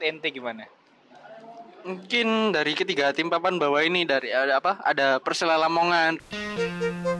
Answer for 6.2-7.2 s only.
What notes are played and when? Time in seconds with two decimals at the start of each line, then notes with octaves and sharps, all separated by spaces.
6.33 G#3
6.56 F3 A#4
6.80 A#4
7.04 C5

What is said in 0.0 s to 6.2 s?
ente gimana? Mungkin dari ketiga tim papan bawah ini dari ada apa? Ada Persela Lamongan,